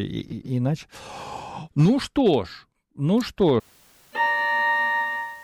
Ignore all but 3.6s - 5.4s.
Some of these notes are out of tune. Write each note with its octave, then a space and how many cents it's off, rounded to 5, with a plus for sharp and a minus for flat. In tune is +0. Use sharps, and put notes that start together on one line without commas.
D5 -10 A#5 -5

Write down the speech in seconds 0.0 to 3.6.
иначе... Ну что ж, ну что